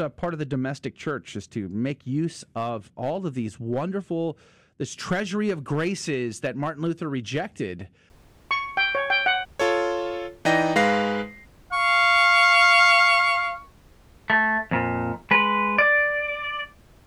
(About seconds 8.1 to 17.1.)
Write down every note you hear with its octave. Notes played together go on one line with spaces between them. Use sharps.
C#6
G5
C#5
G5
F#5
F4 A4 C#5
E3 D#4 D5 D#5 G5 A#6
G#2 G#3 B4 F5 A#6 C7
F5 C#6
A3
F2 A#2
G#3 B4
D5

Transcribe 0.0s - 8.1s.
a part of the domestic church just to make use of all of these wonderful this treasury of graces that Martin Luther rejected.